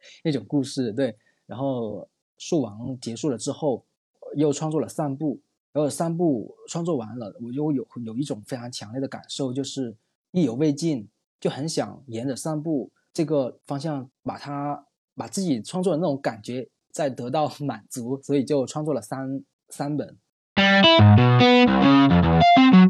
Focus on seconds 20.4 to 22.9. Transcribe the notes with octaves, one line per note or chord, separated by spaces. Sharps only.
G3
E4
G#2
B2
B3
C2
C#3
F2
E2
F5
C4
F#3